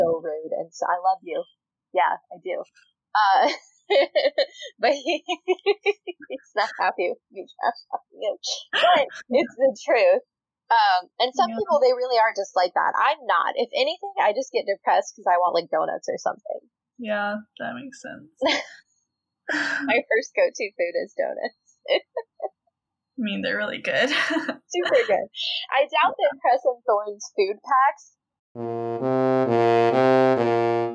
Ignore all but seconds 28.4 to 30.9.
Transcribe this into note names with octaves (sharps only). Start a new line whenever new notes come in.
A#2
C3
A#2
C3
A#2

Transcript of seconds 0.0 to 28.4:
so rude, and so I love you. Yeah, I do. Uh, but he, he's not happy with me trash talking him. But it's the truth. Um, and some Yeah. people, they really are just like that. I'm not. If anything, I just get depressed because I want like donuts or something. Yeah, that makes sense. My first go-to food is donuts. I mean, they're really good. Super good. I doubt that Cress and Thorne's food packs